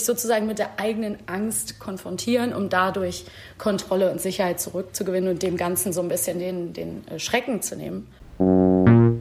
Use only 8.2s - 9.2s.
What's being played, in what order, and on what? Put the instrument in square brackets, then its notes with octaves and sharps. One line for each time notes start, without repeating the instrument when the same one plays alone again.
[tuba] F#2
[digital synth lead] A#2